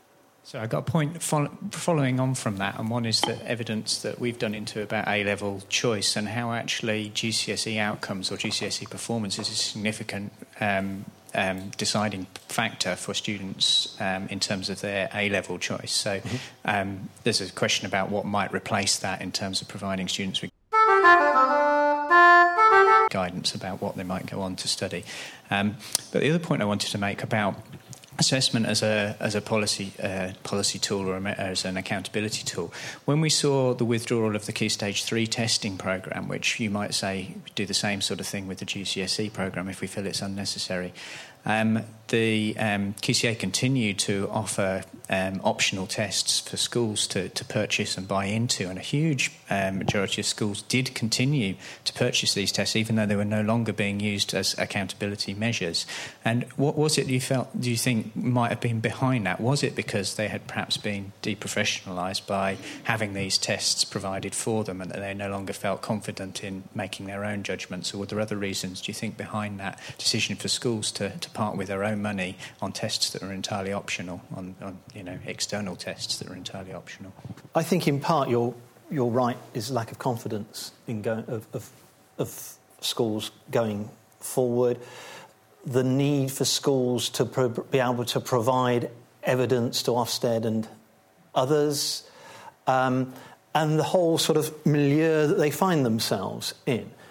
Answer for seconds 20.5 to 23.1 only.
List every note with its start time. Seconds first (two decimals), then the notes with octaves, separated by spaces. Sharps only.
20.73 A4
20.88 G4
21.03 F4
21.19 D4
21.34 C4
21.49 D4
22.10 F4
22.57 A4
22.71 G4
22.87 A4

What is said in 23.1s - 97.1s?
guidance about what they might go on to study. Um, but the other point I wanted to make about assessment as a as a policy uh, policy tool or as an accountability tool. When we saw the withdrawal of the Key Stage Three testing program, which you might say do the same sort of thing with the GCSE program if we feel it's unnecessary, um, the um, QCA continued to offer um, optional tests for schools to, to purchase and buy into, and a huge um, majority of schools did continue to purchase these tests, even though they were no longer being used as accountability measures. And what was it you felt? Do you think might have been behind that? Was it because they had perhaps been deprofessionalised by having these tests provided for them, and that they no longer felt confident in making their own judgments, or were there other reasons? Do you think behind that decision for schools to, to part with their own money on tests that are entirely optional, on, on you know external tests that are entirely optional. I think in part your your right is lack of confidence in going of, of, of schools going forward. The need for schools to pro- be able to provide evidence to Ofsted and others, um, and the whole sort of milieu that they find themselves in.